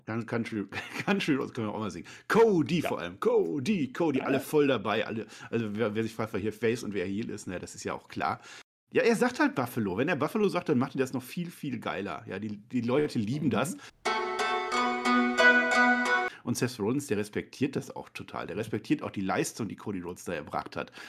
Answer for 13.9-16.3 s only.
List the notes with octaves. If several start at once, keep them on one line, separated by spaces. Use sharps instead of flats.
A3 F#4 A4
A3 F#4 A4
B3 F#4 B4
B3 F#4 B4
B3 E4 B4 F#5
B3 E4 B4 F#5
A3 F#4 B4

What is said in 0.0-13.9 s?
Country, Country Roads können wir auch mal singen. Cody ja. vor allem. Cody, Cody, alle voll dabei. Alle, also wer, wer sich fragt, wer hier Face und wer Heel ist, ne, das ist ja auch klar. Ja, er sagt halt Buffalo. Wenn er Buffalo sagt, dann macht er das noch viel, viel geiler. Ja, die, die Leute lieben mhm. das.